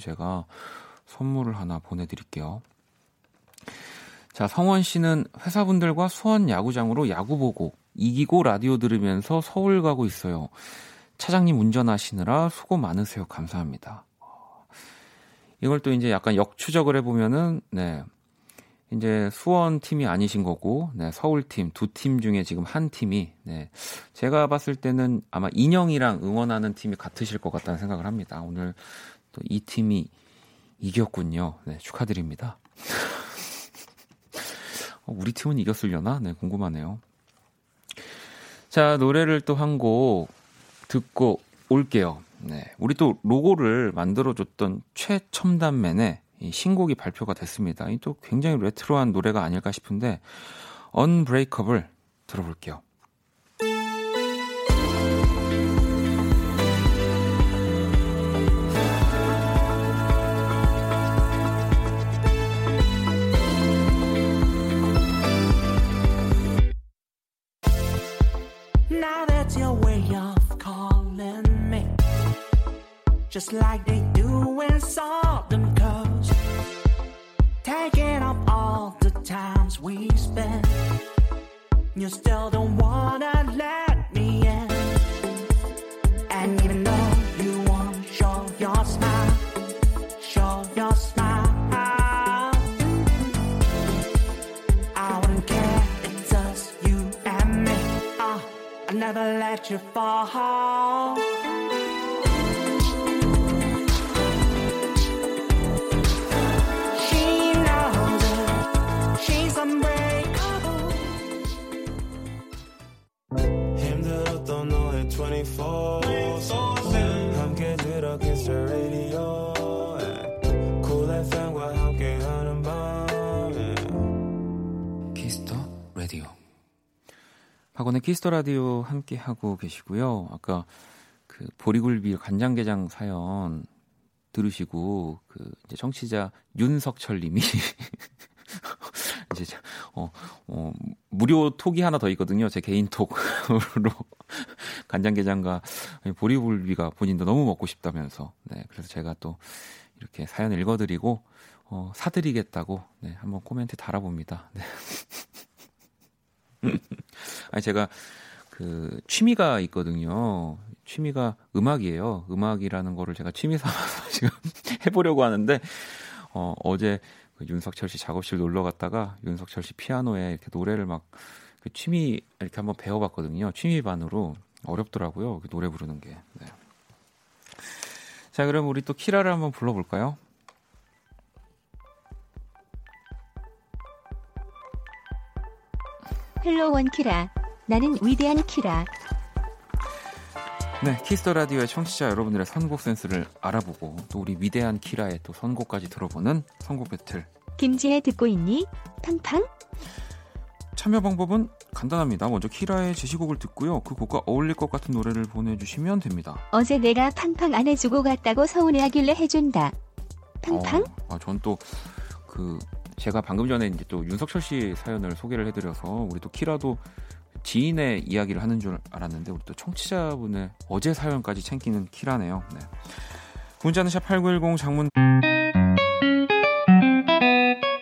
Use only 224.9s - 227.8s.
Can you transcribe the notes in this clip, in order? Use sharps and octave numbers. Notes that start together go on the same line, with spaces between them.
C3
D#4
F#2
C#5
C#4
G#4
D5
F#3
C4
E4
B3
C#5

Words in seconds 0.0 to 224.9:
제가 선물을 하나 보내드릴게요. 자, 성원 씨는 회사분들과 수원 야구장으로 야구 보고 이기고 라디오 들으면서 서울 가고 있어요. 차장님 운전하시느라 수고 많으세요. 감사합니다. 이걸 또 이제 약간 역추적을 해보면은, 네. 이제 수원 팀이 아니신 거고, 네, 서울 팀, 두팀 중에 지금 한 팀이, 네. 제가 봤을 때는 아마 인형이랑 응원하는 팀이 같으실 것 같다는 생각을 합니다. 오늘 또이 팀이 이겼군요. 네, 축하드립니다. 어, 우리 팀은 이겼으려나? 네, 궁금하네요. 자, 노래를 또한곡 듣고 올게요. 네. 우리 또 로고를 만들어줬던 최첨단맨의 이 신곡이 발표가 됐습니다. 이또 굉장히 레트로한 노래가 아닐까 싶은데, Unbreakable 들어볼게요. Just like they do in Southern Coast. Taking up all the times we spend. You still don't wanna let me in. And even though you won't show your smile, show your smile. I wouldn't care, it's us, you and me. Uh, I never let you fall. 키스 더 라디오 함께 하고 계시고요. 아까 그 보리굴비 간장게장 사연 들으시고 그 이제 청취자 윤석철 님이 이제 어, 어 무료 톡이 하나 더 있거든요. 제 개인 톡으로 간장게장과 보리굴비가 본인도 너무 먹고 싶다면서 네 그래서 제가 또 이렇게 사연을 읽어 드리고 어, 사드리겠다고 네 한번 코멘트 달아봅니다. 네. 아니 제가 그 취미가 있거든요. 취미가 음악이에요. 음악이라는 거를 제가 취미 삼아서 지금 해보려고 하는데 어, 어제 그 윤석철 씨 작업실 놀러 갔다가 윤석철 씨 피아노에 이렇게 노래를 막그 취미 이렇게 한번 배워봤거든요. 취미 반으로 어렵더라고요. 그 노래 부르는 게. 네. 자, 그럼 우리 또 키라를 한번 불러볼까요? Hello 원 키라. 나는 위대한 키라. 네, 키스 더 라디오의 청취자 여러분들의 선곡 센스를 알아보고 또 우리 위대한 키라의 또 선곡까지 들어보는 선곡 배틀. 김지혜 듣고 있니? 팡팡. 참여 방법은 간단합니다. 먼저 키라의 제시곡을 듣고요. 그 곡과 어울릴 것 같은 노래를 보내주시면 됩니다. 어제 내가 팡팡 안 해주고 갔다고 서운해하길래 해준다. 팡팡? 어, 아, 전또그 제가 방금 전에 이제 또 윤석철 씨 사연을 소개를 해드려서 우리 또 키라도 지인의 이야기를 하는 줄 알았는데 우리 또 청취자분의 어제 사연까지 챙기는 키라네요. 네. 문자는 샵8910 장문